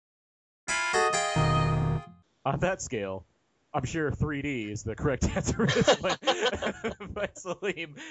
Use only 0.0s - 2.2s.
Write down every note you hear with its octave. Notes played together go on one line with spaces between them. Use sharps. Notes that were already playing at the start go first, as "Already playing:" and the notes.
E4 F4 G#5 B5
F#4 G#4 A4 D#5
F4 G#4 G5
F1 B2 D#3